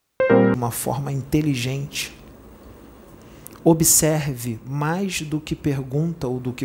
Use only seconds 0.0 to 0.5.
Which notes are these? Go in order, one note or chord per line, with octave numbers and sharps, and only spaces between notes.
C5
A#2 G3 C4 A#4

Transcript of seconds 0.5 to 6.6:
uma forma inteligente. Observe mais do que pergunta ou do que